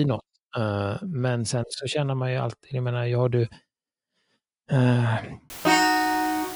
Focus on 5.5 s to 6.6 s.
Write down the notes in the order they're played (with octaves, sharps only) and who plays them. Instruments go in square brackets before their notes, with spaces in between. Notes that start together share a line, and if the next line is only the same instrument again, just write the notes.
[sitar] D#4 F#4